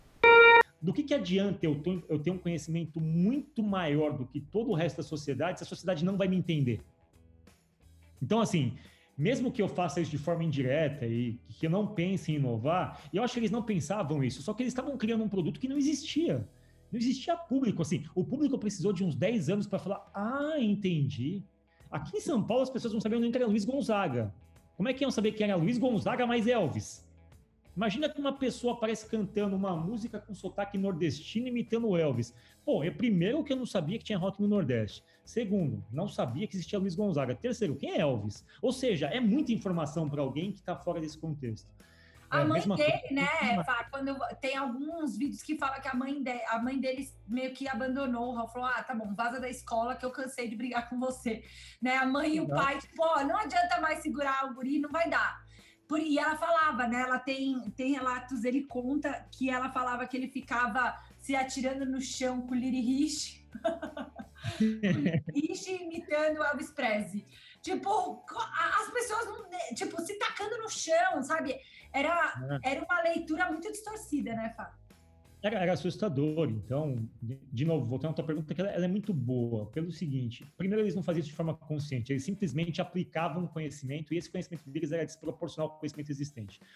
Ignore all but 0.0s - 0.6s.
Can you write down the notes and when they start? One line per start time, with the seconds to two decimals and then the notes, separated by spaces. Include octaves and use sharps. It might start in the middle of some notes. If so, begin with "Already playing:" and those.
0.24 A#4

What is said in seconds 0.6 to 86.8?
Do que, que adianta eu, ter, eu ter um conhecimento muito maior do que todo o resto da sociedade se a sociedade não vai me entender? Então, assim, mesmo que eu faça isso de forma indireta e que eu não pense em inovar, eu acho que eles não pensavam isso, só que eles estavam criando um produto que não existia. Não existia público, assim. O público precisou de uns 10 anos para falar: ah, entendi. Aqui em São Paulo as pessoas não sabiam nem que era Luiz Gonzaga. Como é que iam saber que era Luiz Gonzaga mais Elvis? Imagina que uma pessoa aparece cantando uma música com sotaque nordestino imitando o Elvis. Pô, é primeiro que eu não sabia que tinha rock no Nordeste. Segundo, não sabia que existia Luiz Gonzaga. Terceiro, quem é Elvis? Ou seja, é muita informação para alguém que está fora desse contexto. A é, mãe dele, coisa. né, Fá, quando tem alguns vídeos que fala que a mãe, de, a mãe dele meio que abandonou o Raul, falou, ah, tá bom, vaza da escola que eu cansei de brigar com você. Né, a mãe e o pai, tipo, ó, não adianta mais segurar o guri, não vai dar. Por, e ela falava, né, ela tem, tem relatos, ele conta que ela falava que ele ficava se atirando no chão com o Liri Rich. Rich imitando Elvis Presley. Tipo, as pessoas, tipo, se tacando no chão, sabe? Era, é. era uma leitura muito distorcida, né, Fábio? Era, era, assustador. Então, de novo, voltando à tua pergunta, que ela, ela, é muito boa. Pelo seguinte: primeiro, eles não faziam isso de forma consciente, eles simplesmente aplicavam conhecimento e esse conhecimento deles era desproporcional ao conhecimento existente.